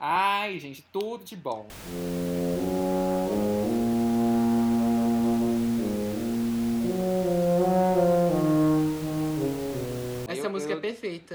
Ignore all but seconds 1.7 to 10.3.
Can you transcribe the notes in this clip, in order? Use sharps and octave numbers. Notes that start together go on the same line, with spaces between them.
F2
F#2
G#2
A#2
A#2
G#2
A#2
F#3
F3
F#3
F3
D#3
D#3
C#3
B2